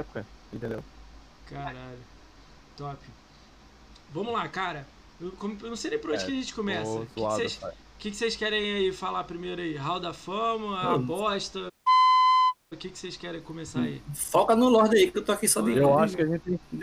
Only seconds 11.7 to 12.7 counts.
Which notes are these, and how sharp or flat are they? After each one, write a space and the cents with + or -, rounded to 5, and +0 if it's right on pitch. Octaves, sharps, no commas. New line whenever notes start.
C6 -40